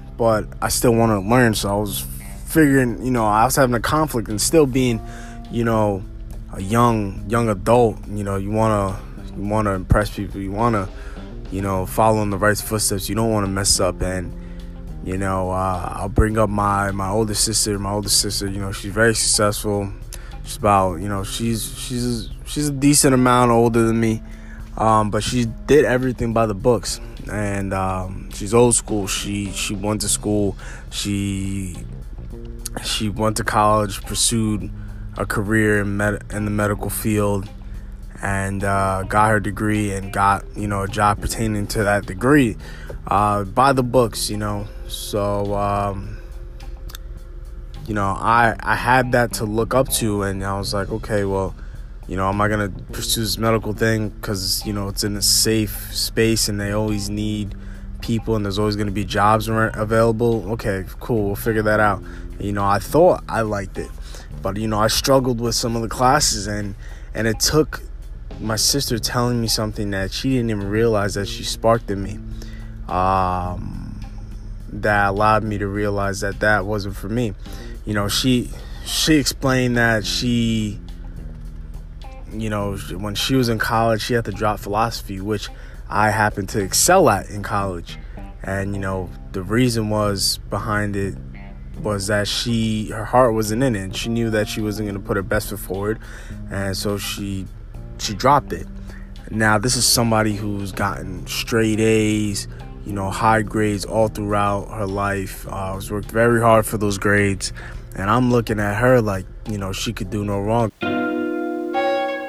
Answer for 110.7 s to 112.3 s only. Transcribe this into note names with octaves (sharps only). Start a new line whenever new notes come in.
B3 D#4 F4 F5
C#5 G5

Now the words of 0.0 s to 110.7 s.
but I still wanted to learn. So I was figuring, you know, I was having a conflict and still being, you know, a young young adult, you know, you wanna you wanna impress people, you wanna, you know, follow in the right footsteps. You don't want to mess up. And you know, uh, I'll bring up my my older sister. My older sister, you know, she's very successful. She's about, you know, she's she's she's a decent amount older than me, um, but she did everything by the books. And um, she's old school. She she went to school. She she went to college, pursued a career in, med- in the medical field and uh, got her degree and got you know a job pertaining to that degree uh, by the books you know so um, you know I I had that to look up to and I was like okay well you know am I gonna pursue this medical thing? Because you know it's in a safe space and they always need people and there's always going to be jobs available. Okay cool we'll figure that out. You know I thought I liked it but you know I struggled with some of the classes and and it took my sister telling me something that she didn't even realize that she sparked in me um, that allowed me to realize that that wasn't for me. You know she she explained that she you know when she was in college she had to drop philosophy which I happened to excel at in college and you know the reason was behind it was that she her heart wasn't in it. She knew that she wasn't going to put her best foot forward, and so she she dropped it. Now this is somebody who's gotten straight A's, you know, high grades all throughout her life. Uh, has worked very hard for those grades, and I'm looking at her like you know she could do no wrong.